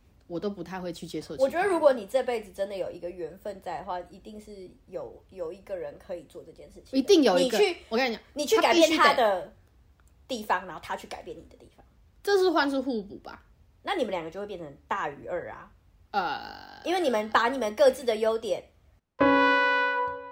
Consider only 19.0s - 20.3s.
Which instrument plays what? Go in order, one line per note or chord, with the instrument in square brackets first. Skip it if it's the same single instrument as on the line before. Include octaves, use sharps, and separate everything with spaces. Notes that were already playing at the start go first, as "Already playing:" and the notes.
[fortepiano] C#4 [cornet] B4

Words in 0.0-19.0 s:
我都不太会去接受。我觉得，如果你这辈子真的有一个缘分在的话，一定是有有一个人可以做这件事情。一定有一个你去，我跟你讲，你去改变他的地方，然后他去改变你的地方，这是换是互补吧？那你们两个就会变成大于二啊，呃，因为你们把你们各自的优点